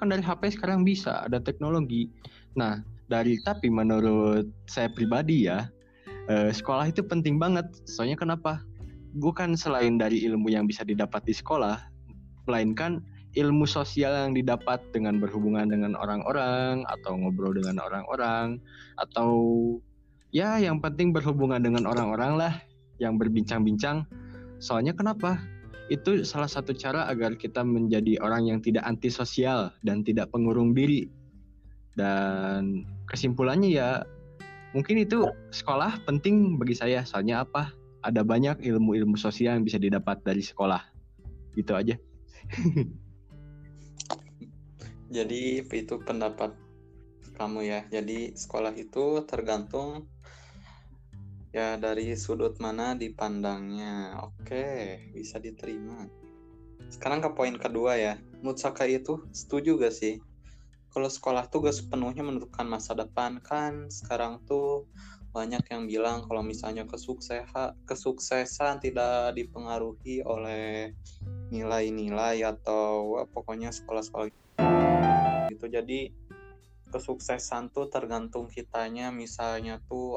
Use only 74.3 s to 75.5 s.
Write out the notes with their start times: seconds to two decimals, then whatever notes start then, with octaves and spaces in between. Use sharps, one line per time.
74.59 E2 D3 F3 E5
74.81 F5
75.03 G5
75.25 E5